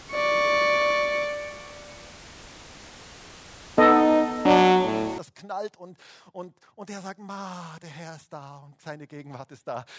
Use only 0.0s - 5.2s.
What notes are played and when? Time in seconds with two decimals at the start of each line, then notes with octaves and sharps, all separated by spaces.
0.12 D5 C#6
3.78 B3 D#4 A4 D#5
4.45 F#3 D4
4.84 A2